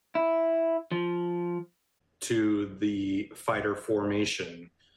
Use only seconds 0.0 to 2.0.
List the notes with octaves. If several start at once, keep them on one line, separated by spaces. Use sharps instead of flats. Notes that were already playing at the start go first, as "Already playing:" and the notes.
E4
F3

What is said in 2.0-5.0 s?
to the fighter formation